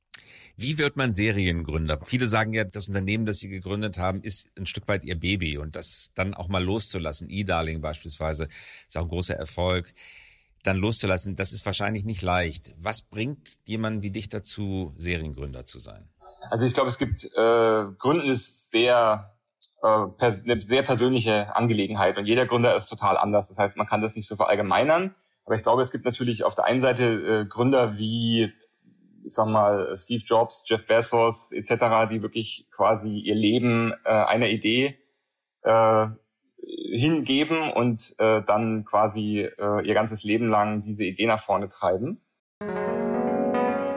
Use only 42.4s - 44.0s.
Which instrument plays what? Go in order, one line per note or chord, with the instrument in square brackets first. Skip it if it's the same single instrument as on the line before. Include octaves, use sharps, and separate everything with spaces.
[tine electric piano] G#3
F#3
G#3
A#3
B3
C#4
B3
C#4